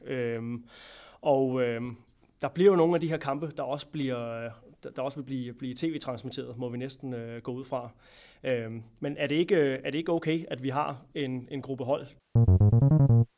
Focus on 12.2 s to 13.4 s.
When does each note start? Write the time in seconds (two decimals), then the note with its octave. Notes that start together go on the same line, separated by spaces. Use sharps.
12.35 A#2
12.48 F#2
12.60 G#2
12.72 A#2
12.82 C#3
12.91 D#3
12.99 C#3
13.09 A#2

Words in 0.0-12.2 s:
Øhm, og øhm, der bliver jo nogle af de her kampe, der også bliver der også vil blive, blive tv-transmitteret, må vi næsten øh, gå ud fra. Øh, men er det, ikke, er det ikke okay, at vi har en, en gruppe hold,